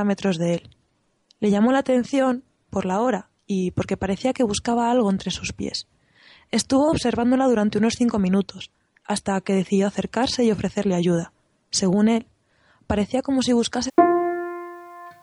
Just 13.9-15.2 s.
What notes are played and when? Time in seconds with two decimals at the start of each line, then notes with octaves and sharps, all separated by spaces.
13.98 F4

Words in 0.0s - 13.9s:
metros de él. Le llamó la atención por la hora y porque parecía que buscaba algo entre sus pies. Estuvo observándola durante unos cinco minutos, hasta que decidió acercarse y ofrecerle ayuda. Según él, parecía como si buscase